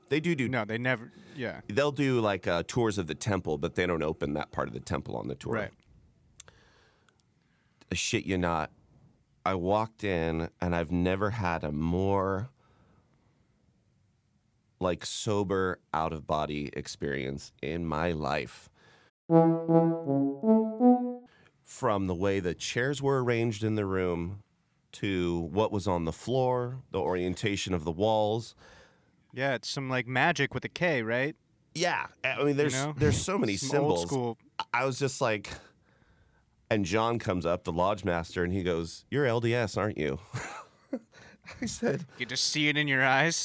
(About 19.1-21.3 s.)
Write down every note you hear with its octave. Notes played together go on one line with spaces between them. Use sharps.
E3
E3
C#3
A3
B3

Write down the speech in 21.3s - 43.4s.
From the way the chairs were arranged in the room to what was on the floor, the orientation of the walls. Yeah, it's some like magic with a K, right? Yeah, I mean, there's know? there's so many symbols. old school. I was just like, and John comes up, the lodge master, and he goes, "You're LDS, aren't you?" I said, You just see it in your eyes.